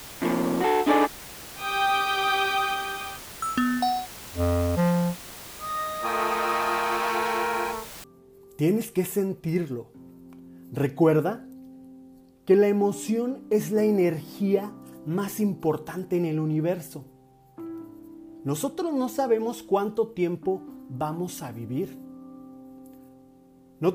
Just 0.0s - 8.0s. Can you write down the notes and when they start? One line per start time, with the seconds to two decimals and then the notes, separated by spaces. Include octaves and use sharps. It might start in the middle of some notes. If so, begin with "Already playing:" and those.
0.22 C3 F3 A#3
0.60 F#4 A4
0.86 D4 D#4 G#4 A4 D5
1.60 G4 G5 D6 D#6 G6
3.42 E6
3.57 B3
3.82 F#5
4.35 F2
4.76 F3
5.60 D#5 D#6
6.04 A3 F4 A#4 G5 G#5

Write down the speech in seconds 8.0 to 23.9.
tienes que sentirlo. Recuerda que la emoción es la energía más importante en el universo. Nosotros no sabemos cuánto tiempo vamos a vivir. No